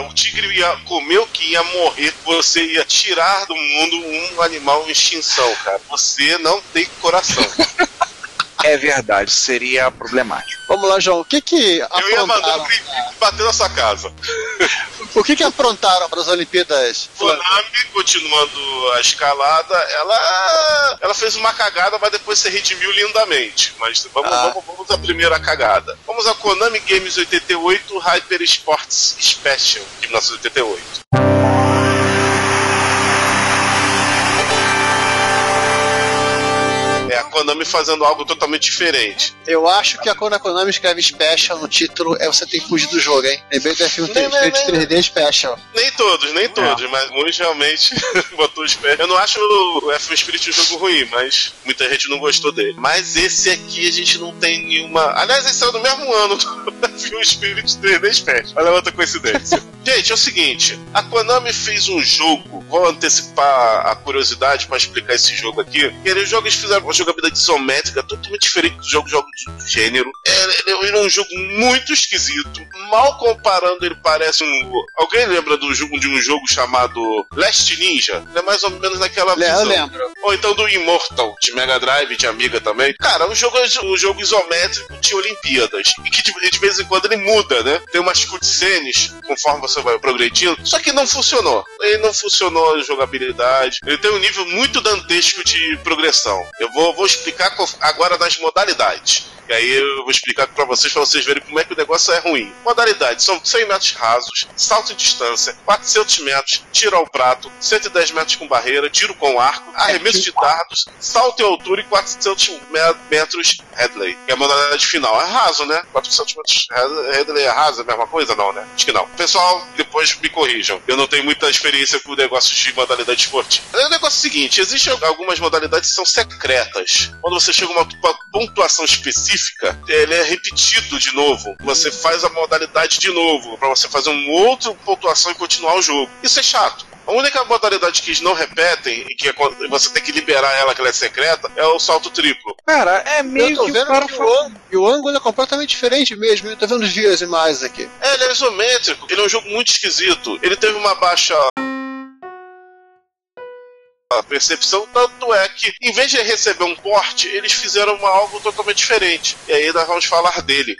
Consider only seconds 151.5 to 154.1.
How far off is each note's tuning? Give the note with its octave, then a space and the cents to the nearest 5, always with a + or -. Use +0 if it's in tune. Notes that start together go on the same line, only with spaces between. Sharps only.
C4 +25
F#4 -15
B4 -5